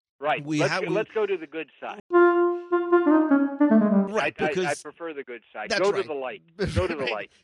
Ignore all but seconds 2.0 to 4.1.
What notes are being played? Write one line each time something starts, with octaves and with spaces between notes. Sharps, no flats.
F4
F4
F4
D4
D#4
C#4
D4
A3
G#3
G3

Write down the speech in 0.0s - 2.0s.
Right. We let's, have- go, we- let's go to the good side.